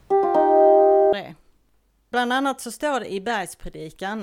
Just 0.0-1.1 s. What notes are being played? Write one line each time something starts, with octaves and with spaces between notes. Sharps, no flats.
G4
F4
D#4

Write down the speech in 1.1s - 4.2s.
det. Bland annat så står det i bergspredikan,